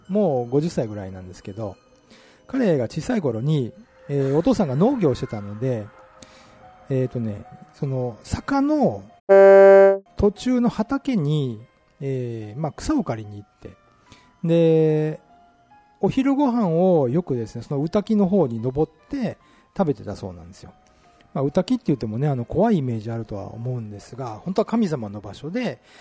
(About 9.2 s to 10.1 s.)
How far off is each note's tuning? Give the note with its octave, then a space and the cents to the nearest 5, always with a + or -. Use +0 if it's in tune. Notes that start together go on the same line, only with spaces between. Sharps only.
G3 -5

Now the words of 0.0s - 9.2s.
もう50歳ぐらいなんですけど、彼が小さい頃に、えー、お父さんが農業してたので、えっ、とね、その、坂の